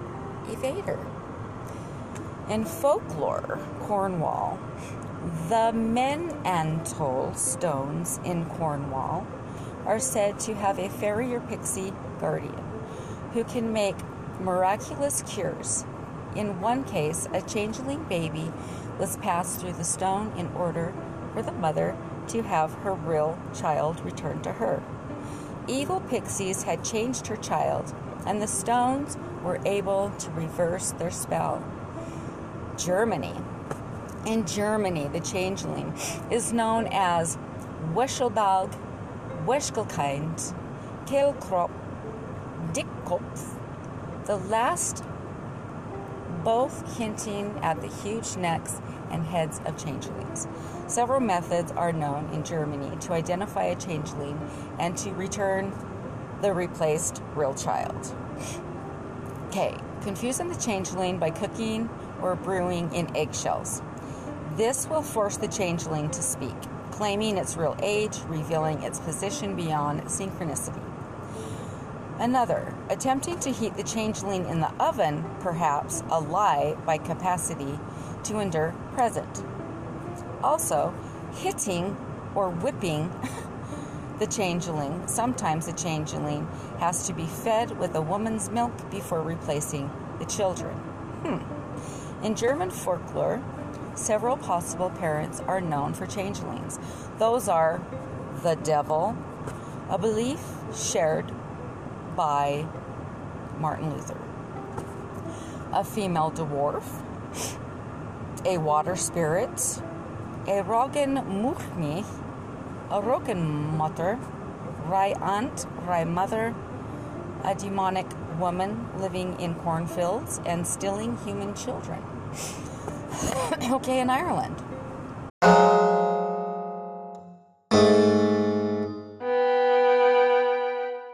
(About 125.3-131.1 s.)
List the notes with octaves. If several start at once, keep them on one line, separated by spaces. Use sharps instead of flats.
F3 F#3 G#3
G#2 A3
B3 G5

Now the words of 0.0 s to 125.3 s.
evader. In folklore, Cornwall, the Mên-an-Tol stones in Cornwall are said to have a fairy or pixie guardian who can make miraculous cures, In one case, a changeling baby was passed through the stone in order for the mother to have her real child returned to her. Evil pixies had changed her child, and the stones were able to reverse their spell. Germany. In Germany, the changeling is known as Wechselbalg, Wechselkind, Kehlkrop, Dickkopf, the last both hinting at the huge necks and heads of changelings. Several methods are known in Germany to identify a changeling and to return the replaced real child. Okay, confusing the changeling by cooking or brewing in eggshells. This will force the changeling to speak, claiming its real age, revealing its position beyond synchronicity. Another, attempting to heat the changeling in the oven, perhaps a lie by capacity to endure present. Also, hitting or whipping the changeling. Sometimes the changeling has to be fed with a woman's milk before replacing the children. Hmm. In German folklore, several possible parents are known for changelings. Those are the devil, a belief shared by Martin Luther, a female dwarf, a water spirit, a Rogan Muchni, a Rogan Mutter, Rye Aunt, Rye Mother, a demonic woman living in cornfields and stealing human children. okay, in Ireland.